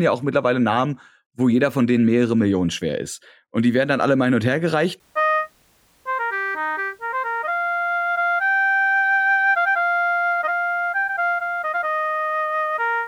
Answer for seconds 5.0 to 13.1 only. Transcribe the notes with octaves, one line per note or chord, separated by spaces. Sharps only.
D#5
C5
A#4
G4
D#4
G4
A#4
C5
A#4
D#5
F5
F5
G5
F5
G5
F5
D#5
F5
G5
G5
F5
F5
D#5
F5
D#5
A#4